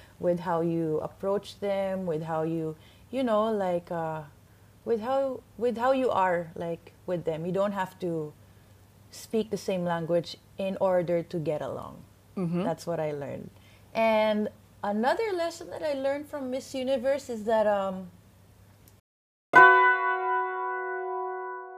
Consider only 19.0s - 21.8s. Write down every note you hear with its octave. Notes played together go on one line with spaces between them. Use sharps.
F#4 B4 F5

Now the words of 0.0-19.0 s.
with how you approach them, with how you, you know, like, uh, with how with how you are like with them. You don't have to speak the same language in order to get along. That's what I learned. And another lesson that I learned from Miss Universe is that um,